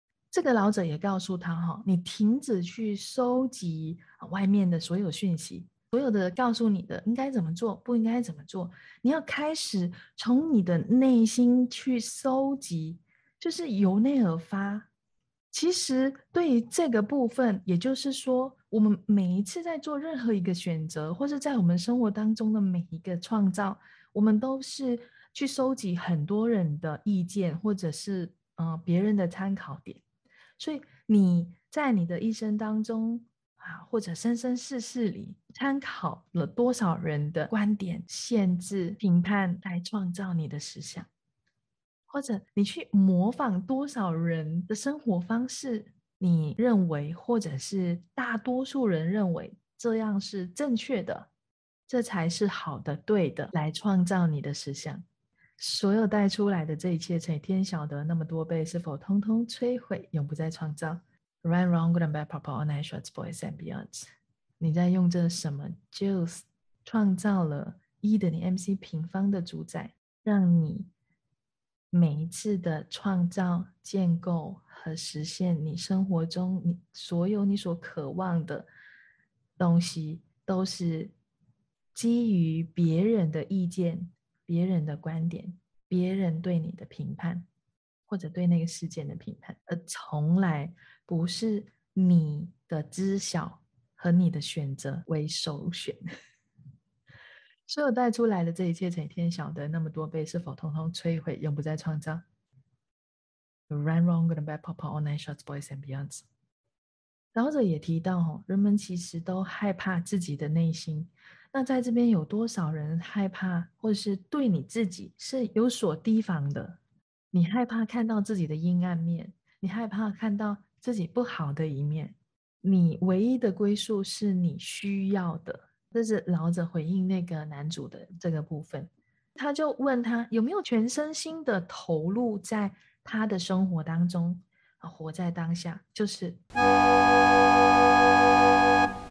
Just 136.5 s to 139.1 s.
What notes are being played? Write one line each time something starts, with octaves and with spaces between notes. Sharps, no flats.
G2 B3 G#5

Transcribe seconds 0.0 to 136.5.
这个老者也告诉他哈，你停止去收集外面的所有讯息，所有的告诉你的应该怎么做，不应该怎么做，你要开始从你的内心去收集，就是由内而发。其实对于这个部分，也就是说，我们每一次在做任何一个选择，或是在我们生活当中的每一个创造。我们都是去收集很多人的意见，或者是呃别人的参考点，所以你在你的一生当中啊，或者生生世世里，参考了多少人的观点、限制、评判来创造你的实相，或者你去模仿多少人的生活方式，你认为或者是大多数人认为这样是正确的。这才是好的、对的，来创造你的实相。所有带出来的这一切，以天晓得那么多倍，是否通通摧毁，永不再创造？Right, wrong, good and bad, purple, all night, shorts, boys and beyonds。你在用这什么？Juice 创造了一等于 MC 平方的主宰，让你 每一次的创造、建构和实现你生活中你所有你所渴望的东西，都是。基于别人的意见、别人的观点、别人对你的评判，或者对那个事件的评判，而从来不是你的知晓和你的选择为首选。所有带出来的这一切，成天晓得那么多倍，是否通通摧毁，永不再创造 Run, run, gonna back, pop, all night shots, boys and beyonds。老者也提到，哈，人们其实都害怕自己的内心。那在这边有多少人害怕，或者是对你自己是有所提防的？你害怕看到自己的阴暗面，你害怕看到自己不好的一面。你唯一的归宿是你需要的。这是老者回应那个男主的这个部分。他就问他有没有全身心的投入在他的生活当中，活在当下，就是。